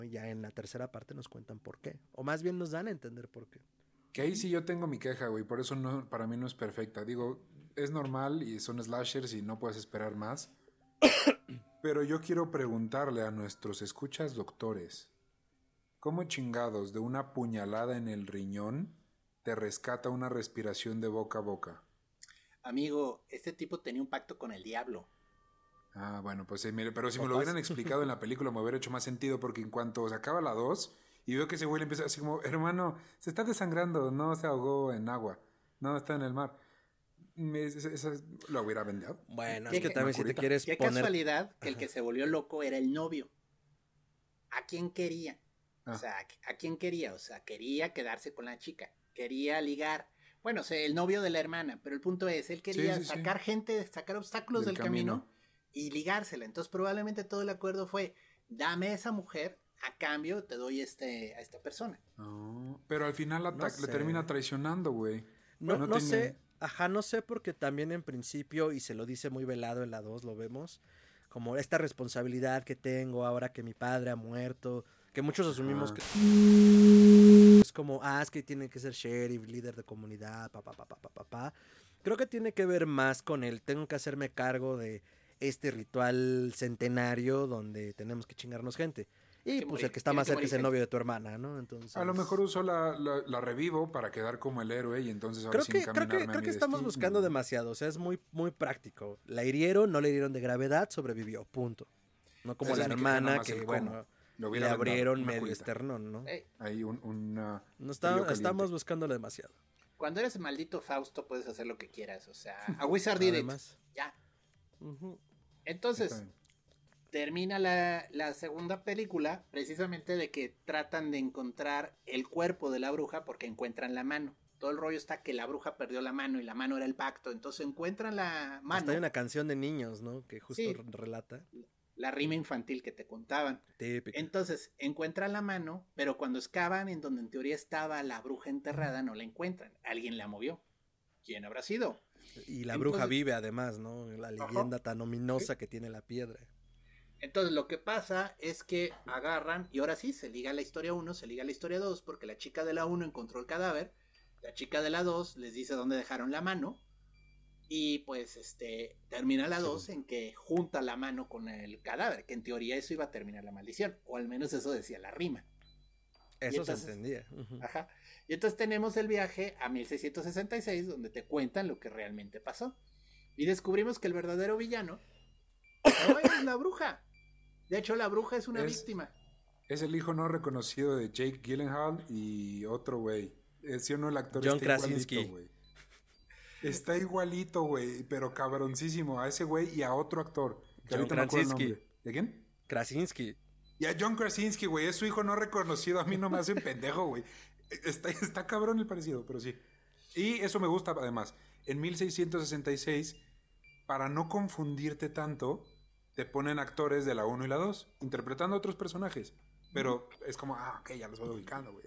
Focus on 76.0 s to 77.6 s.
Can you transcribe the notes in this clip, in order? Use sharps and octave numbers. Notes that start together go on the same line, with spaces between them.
G#3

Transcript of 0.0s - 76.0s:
Y ya en la tercera parte nos cuentan por qué, o más bien nos dan a entender por qué. Que ahí sí yo tengo mi queja, güey. Por eso no, para mí no es perfecta. Digo, es normal y son slashers y no puedes esperar más. Pero yo quiero preguntarle a nuestros escuchas doctores. ¿Cómo chingados de una puñalada en el riñón te rescata una respiración de boca a boca? Amigo, este tipo tenía un pacto con el diablo. Ah, bueno, pues sí, mire, pero si me lo hubieran explicado en la película me hubiera hecho más sentido porque en cuanto se acaba la 2 y veo que ese güey le empieza así como, hermano, se está desangrando, no se ahogó en agua, no está en el mar. Me- esa- lo hubiera vendido. Bueno, ¿Qué- es que también si te quieres Qué poner casualidad que el que se volvió loco era el novio. ¿A quién quería? Ah. O sea, ¿a quién quería? O sea, quería quedarse con la chica, quería ligar. Bueno, o sea, el novio de la hermana, pero el punto es, él quería Sí, sí, sí. sacar gente, sacar obstáculos del, Del camino. camino. Y ligársela. Entonces probablemente todo el acuerdo fue, dame esa mujer a cambio te doy este, a esta persona. pero al final la le termina traicionando, güey. No, no, sé, ajá, no sé porque también en principio, y se lo dice muy velado en la 2, lo vemos, como esta responsabilidad que tengo ahora que mi padre ha muerto, que muchos asumimos que